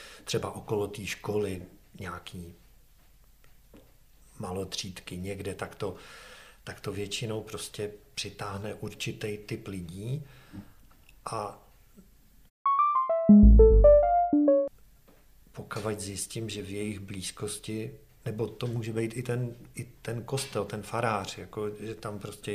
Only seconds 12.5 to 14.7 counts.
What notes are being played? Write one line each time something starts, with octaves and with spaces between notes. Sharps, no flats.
C#6
D6
C6
E5
G#3
A1
A4
G1
D5
F5
D4
C#5